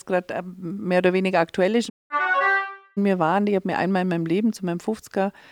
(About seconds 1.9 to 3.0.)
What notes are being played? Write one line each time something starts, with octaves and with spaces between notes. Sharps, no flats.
D4
F#4
F#5
C#5
G4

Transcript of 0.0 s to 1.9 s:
gerade ähm, mehr oder weniger aktuell ist.